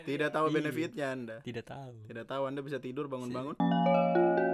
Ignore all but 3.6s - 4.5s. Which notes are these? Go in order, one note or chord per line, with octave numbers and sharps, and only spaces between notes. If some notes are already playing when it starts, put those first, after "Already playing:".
Already playing: F3 A#3 C#4 G#5
F5
C#5
D#5
F4
F#4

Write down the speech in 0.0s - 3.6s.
Tidak tahu Iya. benefitnya Anda. tidak tahu Tidak tahu Anda bisa tidur bangun-bangun.